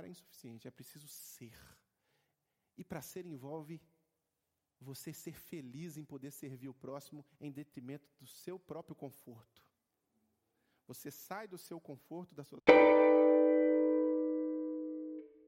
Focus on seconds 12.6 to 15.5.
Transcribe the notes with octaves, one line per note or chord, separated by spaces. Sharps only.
D#4 A4 B4 D5 G5 A#5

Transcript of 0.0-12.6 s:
é insuficiente, é preciso ser. E para ser envolve você ser feliz em poder servir o próximo em detrimento do seu próprio conforto. Você sai do seu conforto, da sua